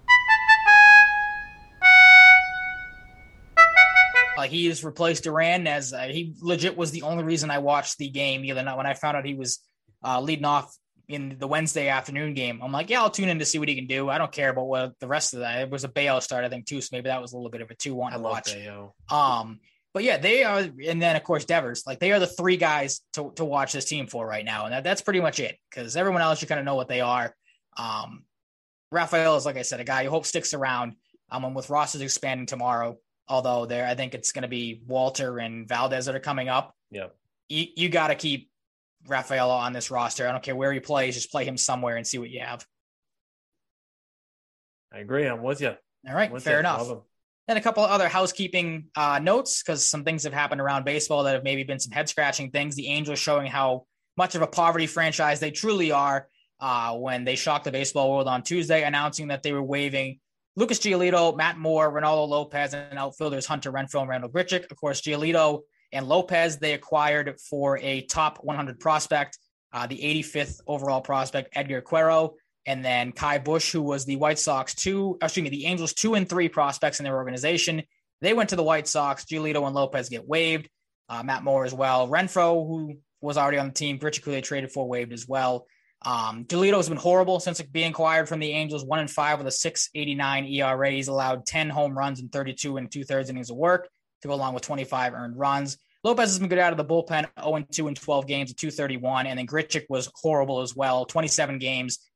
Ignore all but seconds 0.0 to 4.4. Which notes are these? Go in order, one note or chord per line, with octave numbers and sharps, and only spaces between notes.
B5
A5
A5
G#5
F#5
E5
F#5
F#5
B4